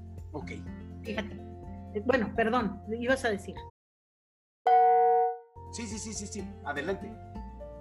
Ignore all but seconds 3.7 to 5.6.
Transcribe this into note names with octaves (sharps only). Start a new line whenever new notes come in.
A#4 F#5